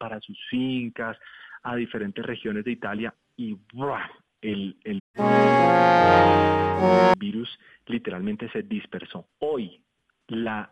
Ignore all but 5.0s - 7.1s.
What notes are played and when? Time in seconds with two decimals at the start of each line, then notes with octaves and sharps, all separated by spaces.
5.19 B2 G#3 A#3 C#4 G#4 C#5
5.60 F3
6.00 F#2 D#3 G#3 D#4
6.79 F3 F#3 A#3 F4 A#4 C#5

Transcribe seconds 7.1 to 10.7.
virus literalmente se dispersó. Hoy, la,